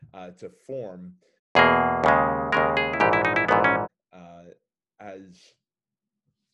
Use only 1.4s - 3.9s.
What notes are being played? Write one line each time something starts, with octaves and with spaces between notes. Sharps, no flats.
E2 B2 A#3 G#4
D#2 C#3 G#3
D#2 C#3 G#3 A#4
G#4
E4
A#1 G#2 E3 G4
E4
D#4
E4
A#1 G#2 E3 B3
C#4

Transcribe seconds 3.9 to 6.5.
uh, as